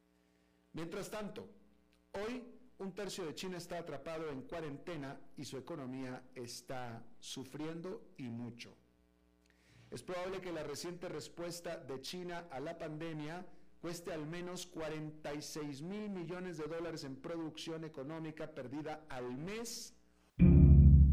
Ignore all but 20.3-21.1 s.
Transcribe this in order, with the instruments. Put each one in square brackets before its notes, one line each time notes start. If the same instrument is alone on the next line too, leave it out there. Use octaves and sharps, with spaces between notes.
[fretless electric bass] E1 C#2 F3